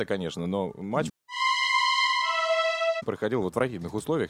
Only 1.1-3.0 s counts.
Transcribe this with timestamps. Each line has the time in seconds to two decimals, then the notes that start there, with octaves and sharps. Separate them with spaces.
1.27 B5 C6
2.19 E5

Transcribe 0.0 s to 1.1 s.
конечно, но матч